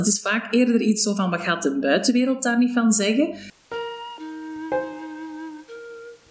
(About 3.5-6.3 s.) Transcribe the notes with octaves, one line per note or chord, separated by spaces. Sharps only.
A#4 A#5
D#4
C5 G#5
A#4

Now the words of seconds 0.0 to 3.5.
Het is vaak eerder iets zo van, wat gaat de buitenwereld daar niet van zeggen?